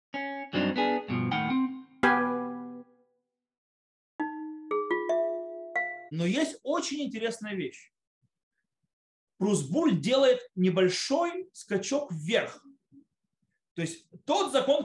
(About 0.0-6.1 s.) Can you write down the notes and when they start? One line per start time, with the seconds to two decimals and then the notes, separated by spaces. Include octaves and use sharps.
0.14 C#4
0.53 G2 F#3 C4 D4 D#4
0.76 B3 D4 G#4
1.08 G2 B2 F3
1.32 D#2 A2 D#3 F#5 G5
1.50 C4
2.03 B3 G4 B4 G5 G#5
4.20 D#4
4.71 G#4
4.91 F4
5.09 E5
5.76 F5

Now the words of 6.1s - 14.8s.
Но есть очень интересная вещь. Прусбуль делает небольшой скачок вверх. То есть тот закон,